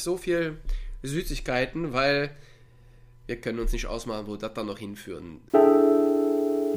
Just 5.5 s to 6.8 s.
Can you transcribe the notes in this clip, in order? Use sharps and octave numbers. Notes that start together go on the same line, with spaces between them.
D4 E4 G#4 A4 E5 G5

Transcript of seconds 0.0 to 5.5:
so viel Süßigkeiten, weil wir können uns nicht ausmalen, wo das dann noch hinführen.